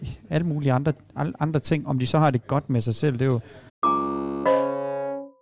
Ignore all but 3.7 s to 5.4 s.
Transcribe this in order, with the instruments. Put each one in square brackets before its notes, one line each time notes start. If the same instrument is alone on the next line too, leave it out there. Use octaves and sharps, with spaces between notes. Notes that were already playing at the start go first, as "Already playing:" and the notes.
[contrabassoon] C#2 [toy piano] G#5 A#5 D6
[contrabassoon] C#3 [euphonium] C#4 [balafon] C5 D#5 [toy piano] B5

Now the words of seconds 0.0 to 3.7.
alle mulige andre, alle andre ting. Om de så har det godt med sig selv, det er jo,